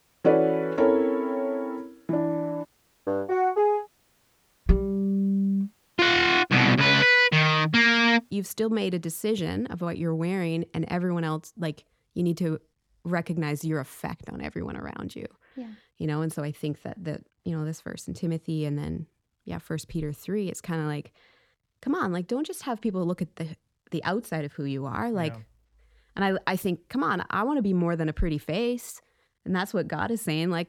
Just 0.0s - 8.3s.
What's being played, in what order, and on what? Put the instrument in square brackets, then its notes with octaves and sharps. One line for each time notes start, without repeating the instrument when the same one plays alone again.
[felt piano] E3 C#4 F#4 A4 B4 D5
C4 C#4 E4 A4 A#4 C#5
E3 D4
[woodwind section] G2
F#4
G#4
[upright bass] G3
[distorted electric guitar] F4 F#5
C2 B2
C#2 B4
B4
D#3
A#3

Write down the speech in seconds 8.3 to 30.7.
you've still made a decision of what you're wearing, and everyone else, like, you need to recognize your effect on everyone around you. Yeah. You know, and so I think that that you know this verse in Timothy, and then yeah, First Peter three, it's kind of like, come on, like, don't just have people look at the the outside of who you are, like, Yeah. and I I think, come on, I want to be more than a pretty face, and that's what God is saying. Like,